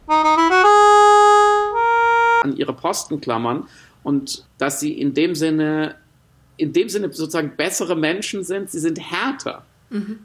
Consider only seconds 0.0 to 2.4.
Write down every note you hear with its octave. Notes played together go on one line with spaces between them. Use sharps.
D#4
D#4
E4
F#4
G#4
A#4